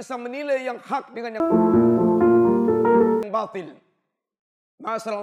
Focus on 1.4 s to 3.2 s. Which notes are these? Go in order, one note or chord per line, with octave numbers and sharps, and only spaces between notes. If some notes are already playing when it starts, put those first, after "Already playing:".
Already playing: E4
F3 A3
A#2
F3 A3
A#2 F4
G3 A#3
A#2 A4
A#4
G3 A#3
A4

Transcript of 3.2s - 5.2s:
yang batil. Masalah